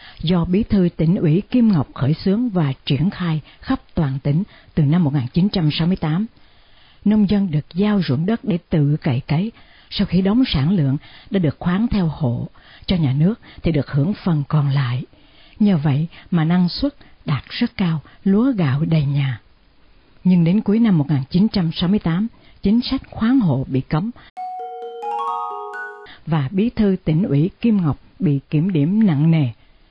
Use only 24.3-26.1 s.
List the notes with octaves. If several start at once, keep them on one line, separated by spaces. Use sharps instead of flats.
F#5
A#4
A#4
A#4 G#5
A#5
C#6
F#5 D#6
G#4
G#4 F#6